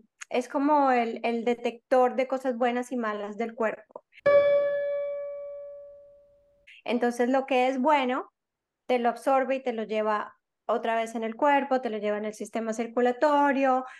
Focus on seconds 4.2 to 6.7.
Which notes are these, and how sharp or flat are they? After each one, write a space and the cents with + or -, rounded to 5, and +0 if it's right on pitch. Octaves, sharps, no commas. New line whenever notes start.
D5 -45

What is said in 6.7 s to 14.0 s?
Entonces lo que es bueno, te lo absorbe y te lo lleva otra vez en el cuerpo, te lo lleva en el sistema circulatorio,